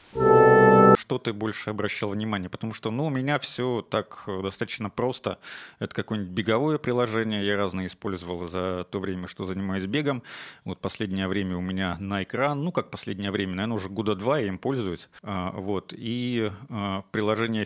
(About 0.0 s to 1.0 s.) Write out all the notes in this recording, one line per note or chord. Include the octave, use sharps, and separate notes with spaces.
C2 B2 G3 A4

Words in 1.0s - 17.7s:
что ты больше обращал внимание? Потому что, ну, у меня все так э, достаточно просто. Это какое-нибудь беговое приложение, я разные использовал за то время, что занимаюсь бегом. Вот последнее время у меня на экран, ну, как последнее время, наверное, уже года два я им пользуюсь. А, вот. И а, приложение